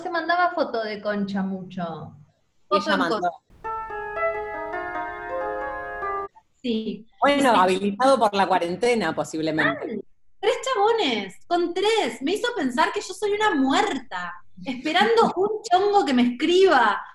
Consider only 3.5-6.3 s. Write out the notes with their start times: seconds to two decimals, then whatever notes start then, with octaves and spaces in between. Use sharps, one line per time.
3.64 A4
3.90 G#4
4.16 E5
4.34 G#4
4.54 D#4
4.73 F4
4.95 D#4
5.29 C5
5.41 G#4
5.61 C#5
6.02 G4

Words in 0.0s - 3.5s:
se mandaba foto de concha mucho. ella mandó.